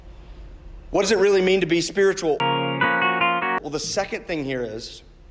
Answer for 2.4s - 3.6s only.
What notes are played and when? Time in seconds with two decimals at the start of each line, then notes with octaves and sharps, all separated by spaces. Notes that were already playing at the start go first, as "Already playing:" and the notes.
Already playing: C#3 F3 A#3 C#4 A#4
2.81 F3 A#3 C#4 B4
3.02 F#4
3.21 F4
3.41 F#3 A#3 C#4 F#4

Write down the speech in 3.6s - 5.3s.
Well, the second thing here is